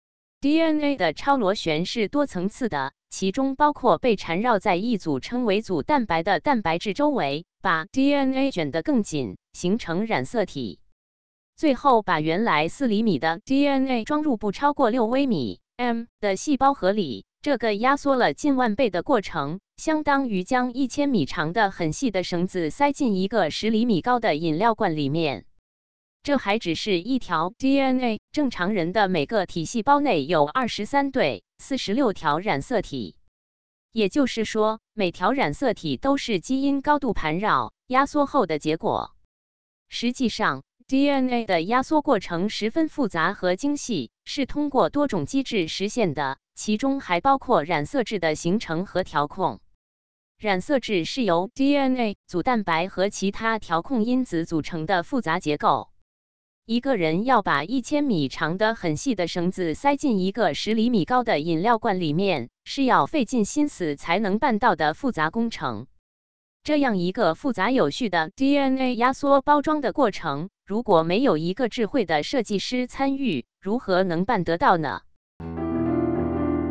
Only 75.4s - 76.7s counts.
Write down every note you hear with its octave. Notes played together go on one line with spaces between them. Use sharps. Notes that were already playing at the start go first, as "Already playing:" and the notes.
Already playing: E2
E4 G4
B2 E4
D4 F4
E2 E4 G4
G4
D4 F4
D4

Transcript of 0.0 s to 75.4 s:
DNA 的超螺旋是多层次的，其中包括被缠绕在一组称为组蛋白的蛋白质周围，把 DNA 卷得更紧，形成染色体。最后，把原来四厘米的 DNA 装入不超过六微米 m 的细胞核里。这个压缩了近万倍的过程，相当于将一千米长的很细的绳子塞进一个十厘米高的饮料罐里面。这还只是一条 DNA。正常人的每个体细胞内有二十三对、四十六条染色体，也就是说，每条染色体都是基因高度盘绕、压缩后的结果。实际上，DNA 的压缩过程十分复杂和精细，是通过多种机制实现的，其中还包括染色质的形成和调控。染色质是由 DNA、组蛋白和其他调控因子组成的复杂结构。一个人要把一千米长的很细的绳子塞进一个十厘米高的饮料罐里面，是要费尽心思才能办到的复杂工程。这样一个复杂有序的 DNA 压缩包装的过程，如果没有一个智慧的设计师参与，如何能办得到呢？